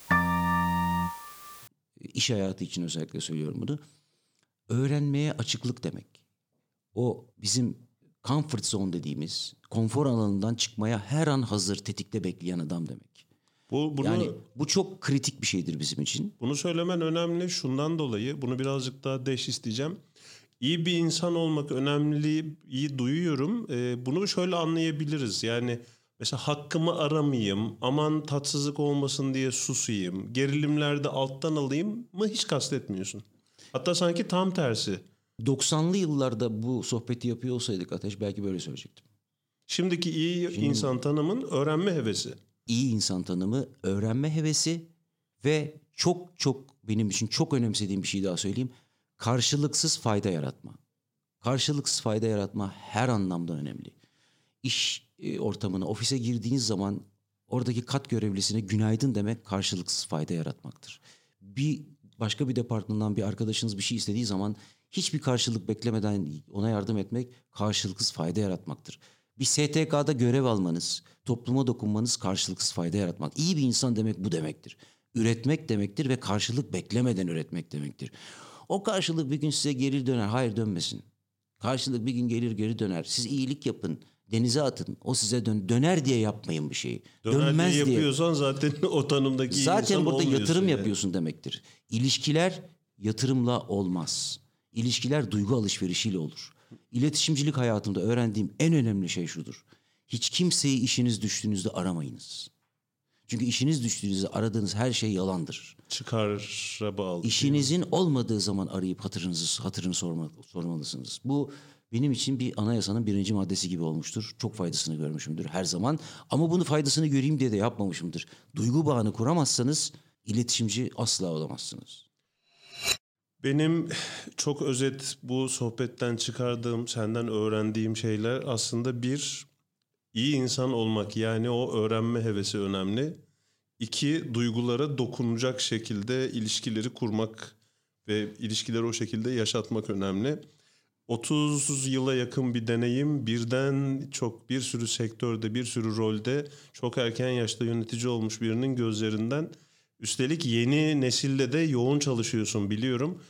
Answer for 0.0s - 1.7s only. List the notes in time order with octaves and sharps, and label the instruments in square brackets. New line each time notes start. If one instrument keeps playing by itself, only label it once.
[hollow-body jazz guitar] F2 [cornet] A#5 [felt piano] D6 A6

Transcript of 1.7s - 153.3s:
iş hayatı için özellikle söylüyorum bunu, öğrenmeye açıklık demek. O bizim comfort zone dediğimiz konfor alanından çıkmaya her an hazır tetikte bekleyen adam demek. bu bunu Yani bu çok kritik bir şeydir bizim için. Bunu söylemen önemli şundan dolayı. Bunu birazcık daha deş isteyeceğim. İyi bir insan olmak önemli, iyi duyuyorum. Ee, bunu şöyle anlayabiliriz. Yani mesela hakkımı aramayayım, aman tatsızlık olmasın diye susayım, gerilimlerde alttan alayım mı hiç kastetmiyorsun. Hatta sanki tam tersi. 90'lı yıllarda bu sohbeti yapıyor olsaydık Ateş belki böyle söyleyecektim. Şimdiki iyi insan tanımın öğrenme hevesi. iyi insan tanımı, öğrenme hevesi ve çok çok benim için çok önemsediğim bir şey daha söyleyeyim. Karşılıksız fayda yaratma. Karşılıksız fayda yaratma her anlamda önemli. İş e, ortamına, ofise girdiğiniz zaman oradaki kat görevlisine günaydın demek karşılıksız fayda yaratmaktır. Bir başka bir departmandan bir arkadaşınız bir şey istediği zaman hiçbir karşılık beklemeden ona yardım etmek karşılıksız fayda yaratmaktır. Bir STK'da görev almanız, topluma dokunmanız karşılıksız fayda yaratmak. İyi bir insan demek bu demektir. Üretmek demektir ve karşılık beklemeden üretmek demektir. O karşılık bir gün size geri döner. Hayır dönmesin. Karşılık bir gün gelir geri döner. Siz iyilik yapın. Denize atın. O size dön döner diye yapmayın bir şeyi. Döner Dönmez diye diye. yapıyorsan zaten o tanımdaki Zaten burada yatırım yani. yapıyorsun demektir. İlişkiler yatırımla olmaz. İlişkiler duygu alışverişiyle olur. İletişimcilik hayatımda öğrendiğim en önemli şey şudur. Hiç kimseyi işiniz düştüğünüzde aramayınız. Çünkü işiniz düştüğünüzde aradığınız her şey yalandır. Çıkara bağlı. İşinizin olmadığı zaman arayıp hatırınızı hatırını sorma, sormalısınız. Bu benim için bir anayasanın birinci maddesi gibi olmuştur. Çok faydasını görmüşümdür her zaman. Ama bunu faydasını göreyim diye de yapmamışımdır. Duygu bağını kuramazsanız iletişimci asla olamazsınız. Benim çok özet bu sohbetten çıkardığım, senden öğrendiğim şeyler aslında bir iyi insan olmak yani o öğrenme hevesi önemli. İki duygulara dokunacak şekilde ilişkileri kurmak ve ilişkileri o şekilde yaşatmak önemli. 30 yıla yakın bir deneyim birden çok bir sürü sektörde bir sürü rolde çok erken yaşta yönetici olmuş birinin gözlerinden Üstelik yeni nesille de yoğun çalışıyorsun biliyorum.